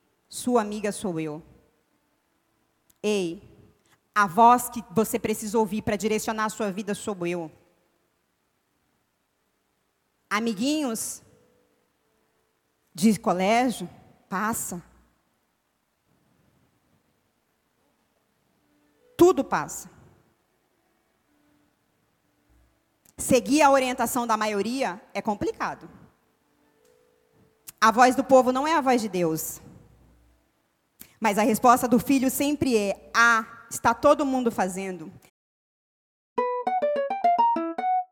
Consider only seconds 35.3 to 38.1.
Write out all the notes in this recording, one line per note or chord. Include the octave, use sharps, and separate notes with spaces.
B4
F#5
D5
C#5
G5
F5
A#5
E4
F#5